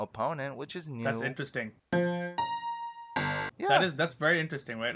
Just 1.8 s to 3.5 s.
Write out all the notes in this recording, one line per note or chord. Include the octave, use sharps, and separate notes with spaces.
F3
A#5
G1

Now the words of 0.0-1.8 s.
opponent, which is new. That's interesting.